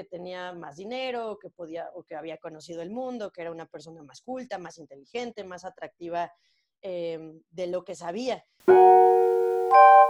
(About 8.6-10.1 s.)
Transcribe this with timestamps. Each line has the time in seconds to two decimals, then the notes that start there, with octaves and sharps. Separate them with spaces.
8.68 F#4 A#4 F#5 G#5
9.71 D5 G5 C6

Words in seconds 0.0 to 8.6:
tenía más dinero, que podía, o que había conocido el mundo, que era una persona más culta, más inteligente, más atractiva em, de lo que sabía,